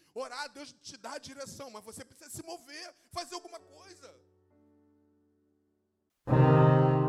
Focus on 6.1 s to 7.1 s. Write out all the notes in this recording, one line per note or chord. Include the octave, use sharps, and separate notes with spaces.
C3 D#3